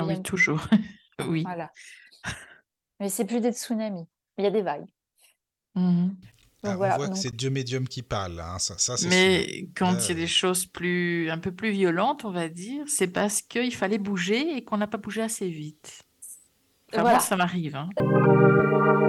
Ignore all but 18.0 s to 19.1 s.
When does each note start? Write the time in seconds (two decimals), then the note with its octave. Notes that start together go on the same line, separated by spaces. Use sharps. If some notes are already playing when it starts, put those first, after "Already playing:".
Already playing: C3 D#3 G3 C5
18.16 G#4
18.24 G4 A#4
18.60 D3 G#3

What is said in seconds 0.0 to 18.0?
Ah oui, toujours. oui. Voilà. Mais c'est plus des tsunamis, il y a des vagues. Mhm. Ah, on voit que c'est Dieu médium qui parle, hein. ça, ça Mais quand il y a des choses plus, un peu plus violentes, on va dire, c'est parce qu'il fallait bouger et qu'on n'a pas bougé assez vite. voilà. ça m'arrive. Hein.